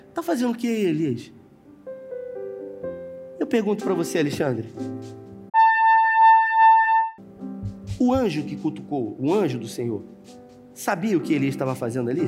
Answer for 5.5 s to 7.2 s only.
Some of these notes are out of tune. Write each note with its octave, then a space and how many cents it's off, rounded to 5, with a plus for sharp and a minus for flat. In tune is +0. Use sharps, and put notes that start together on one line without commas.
A5 +25